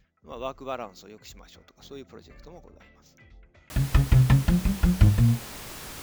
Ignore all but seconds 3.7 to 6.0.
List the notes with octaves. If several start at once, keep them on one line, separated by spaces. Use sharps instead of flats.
C#3
C#3
C3
C#3
F3
G3
F3
G#2
A#2